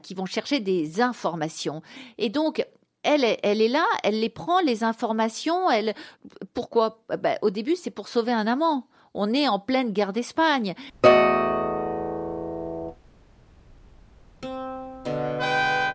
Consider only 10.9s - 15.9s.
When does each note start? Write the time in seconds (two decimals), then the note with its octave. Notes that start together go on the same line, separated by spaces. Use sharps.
11.04 E2 A3 F#4 D#5
14.43 C4
15.05 B2 D3
15.40 G#3 B4 G5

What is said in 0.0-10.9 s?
qui vont chercher des informations. Et donc, elle elle est là, elle les prend, les informations, elle, pourquoi? Ben, Au début, c'est pour sauver un amant. On est en pleine guerre d'Espagne.